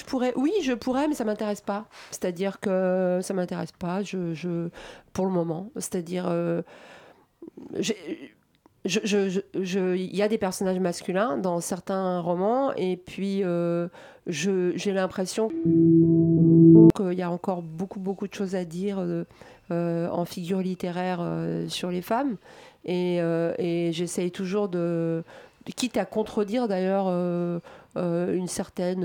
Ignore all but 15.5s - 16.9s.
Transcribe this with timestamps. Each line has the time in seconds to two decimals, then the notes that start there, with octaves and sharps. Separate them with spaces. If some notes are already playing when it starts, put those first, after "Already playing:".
Already playing: E4
15.65 E3
16.02 E4
16.37 E3
16.75 A3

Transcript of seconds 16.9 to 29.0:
qu'il y a encore beaucoup, beaucoup de choses à dire euh, euh, en figure littéraire sur les femmes, et, et j'essaye toujours de, quitte à contredire d'ailleurs euh, euh, une certaine